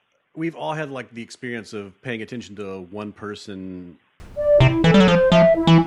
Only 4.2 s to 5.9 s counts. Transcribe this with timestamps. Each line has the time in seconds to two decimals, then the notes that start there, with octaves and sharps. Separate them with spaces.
4.38 D5
4.60 C3 E4
4.84 E3 A4
4.94 G3
5.00 F#3
5.08 F3 C5
5.32 F3 E5
5.56 E4
5.67 E3